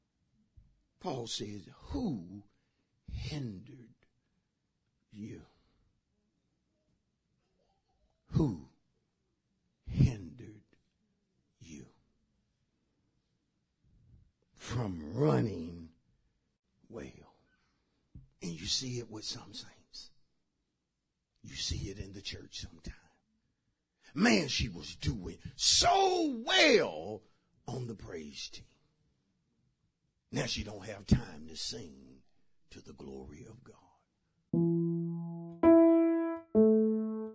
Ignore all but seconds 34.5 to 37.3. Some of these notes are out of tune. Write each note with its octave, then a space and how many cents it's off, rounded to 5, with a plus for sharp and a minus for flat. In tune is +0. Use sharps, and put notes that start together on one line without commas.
E3 +40
E4 +5
A3 -10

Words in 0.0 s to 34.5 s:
Paul says, Who hindered you? Who hindered you from running well? And you see it with some saints. You see it in the church sometimes. Man, she was doing so well on the praise team. Now she don't have time to sing to the glory of God.